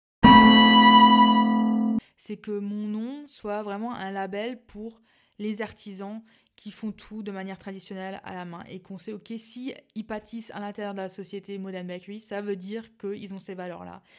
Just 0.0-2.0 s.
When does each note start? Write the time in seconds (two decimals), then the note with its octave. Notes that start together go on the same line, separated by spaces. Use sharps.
0.24 A3 C4 B5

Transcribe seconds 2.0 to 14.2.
c'est que mon nom soit vraiment un label pour les artisans qui font tout de manière traditionnelle à la main et qu'on sait, ok, si ils pâtissent à l'intérieur de la société Modern Bakery, ça veut dire qu'ils ont ces valeurs-là.